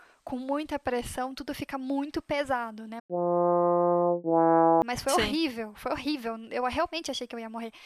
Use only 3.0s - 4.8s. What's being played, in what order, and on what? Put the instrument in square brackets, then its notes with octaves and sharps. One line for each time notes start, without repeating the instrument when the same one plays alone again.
[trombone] F3
E3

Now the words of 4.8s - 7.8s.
Mas foi Sim. horrível, foi horrível. Eu realmente achei que eu ia morrer.